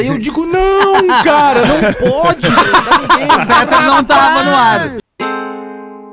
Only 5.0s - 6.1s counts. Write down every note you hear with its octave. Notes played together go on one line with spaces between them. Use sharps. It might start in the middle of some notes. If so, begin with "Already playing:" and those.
G#3 C4 A4 F#5